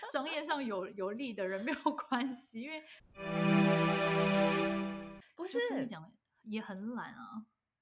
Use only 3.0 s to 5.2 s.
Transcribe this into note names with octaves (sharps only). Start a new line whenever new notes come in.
E3 G3 D5 D#7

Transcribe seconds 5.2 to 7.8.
不是你讲也很懒啊，